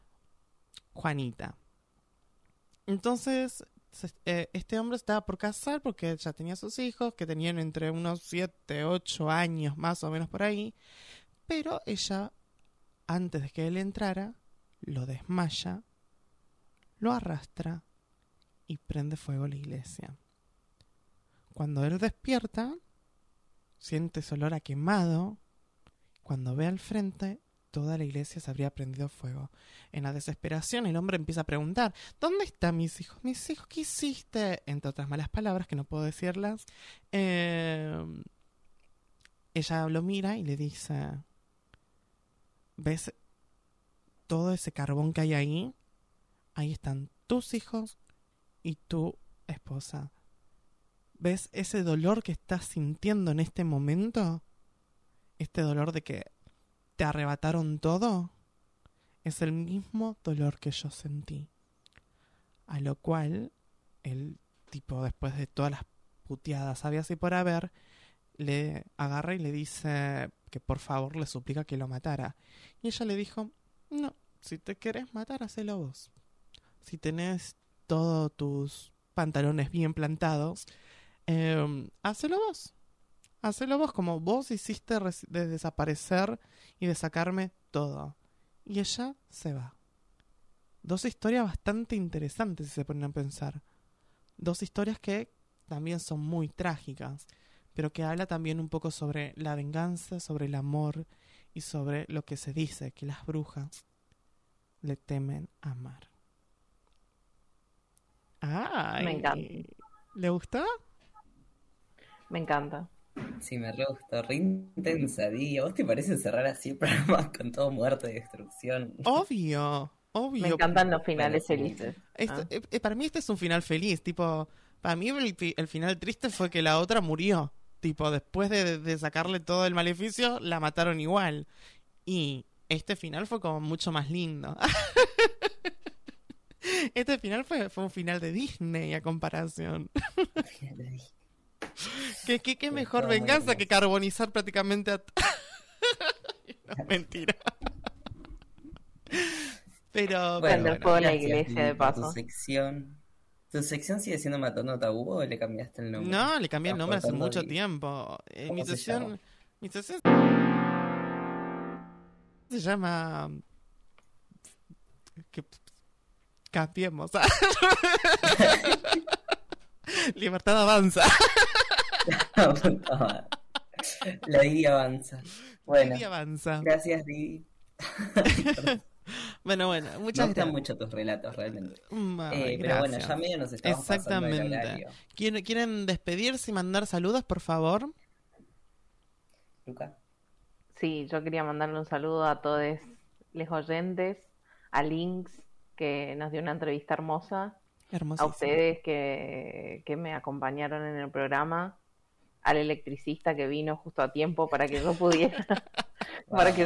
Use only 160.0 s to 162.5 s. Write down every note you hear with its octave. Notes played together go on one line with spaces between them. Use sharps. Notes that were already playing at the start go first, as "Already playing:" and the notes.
C3 F3 A#3 B3 C#4 D4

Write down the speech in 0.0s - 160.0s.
Juanita. Entonces, este hombre estaba por casar porque ya tenía sus hijos, que tenían entre unos 7, 8 años más o menos por ahí, pero ella, antes de que él entrara, lo desmaya, lo arrastra y prende fuego la iglesia. Cuando él despierta, siente ese olor a quemado. Cuando ve al frente, toda la iglesia se habría prendido fuego. En la desesperación, el hombre empieza a preguntar: ¿Dónde están mis hijos? Mis hijos, ¿qué hiciste? Entre otras malas palabras que no puedo decirlas. Eh, ella lo mira y le dice: ¿Ves todo ese carbón que hay ahí? Ahí están tus hijos y tu esposa. ¿Ves ese dolor que estás sintiendo en este momento? Este dolor de que te arrebataron todo. Es el mismo dolor que yo sentí. A lo cual, el tipo, después de todas las puteadas había así por haber, le agarra y le dice que por favor le suplica que lo matara. Y ella le dijo, no, si te querés matar, hacelo vos. Si tenés todos tus pantalones bien plantados, eh, vos. Hacelo vos como vos hiciste de desaparecer y de sacarme todo. Y ella se va. Dos historias bastante interesantes si se ponen a pensar. Dos historias que también son muy trágicas, pero que habla también un poco sobre la venganza, sobre el amor y sobre lo que se dice que las brujas le temen amar. Ay, Me encanta. ¿Le gustó? Me encanta. Sí, me re gustó, re intensa, Di. ¿A vos te parece cerrar así el programa con todo muerte y destrucción? Obvio, obvio. Me encantan los finales Bueno, felices. Esto- Ah. eh, para mí este es un final feliz, tipo, para mí el, el final triste fue que la otra murió, tipo, después de, de sacarle todo el maleficio, la mataron igual. Y este final fue como mucho más lindo. este final fue, fue un final de Disney a comparación. ¿Qué, qué, qué mejor venganza que carbonizar prácticamente a... no, mentira. Pero, Bueno, fuego en la iglesia, de por Tu paso. sección. ¿Tu sección sigue siendo Matando Tabú o le cambiaste el nombre? No, le cambié el nombre hace mucho tiempo. Eh, ¿Cómo mi, se sesión, llama? mi sesión